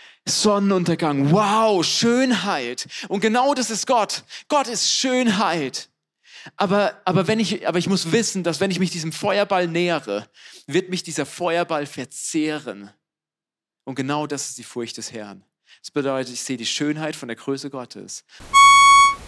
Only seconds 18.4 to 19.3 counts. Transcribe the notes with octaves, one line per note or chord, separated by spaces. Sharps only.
C#6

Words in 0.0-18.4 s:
Sonnenuntergang, wow, Schönheit. Und genau das ist Gott. Gott ist Schönheit. Aber, aber, wenn ich, aber ich muss wissen, dass wenn ich mich diesem Feuerball nähere, wird mich dieser Feuerball verzehren. Und genau das ist die Furcht des Herrn. Das bedeutet, ich sehe die Schönheit von der Größe Gottes